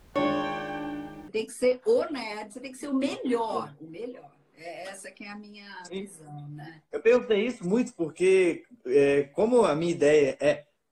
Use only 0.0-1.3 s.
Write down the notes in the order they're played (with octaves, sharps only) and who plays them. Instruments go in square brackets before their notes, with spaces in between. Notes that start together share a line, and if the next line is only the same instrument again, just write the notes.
[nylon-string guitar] D#3 G#3 F4 [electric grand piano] D4 [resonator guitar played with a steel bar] C#5 [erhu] G5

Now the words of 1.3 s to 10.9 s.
tem que ser o nerd, você tem que ser o melhor, o melhor. É essa que é a minha visão, né? Eu perguntei isso muito porque, é, como a minha ideia é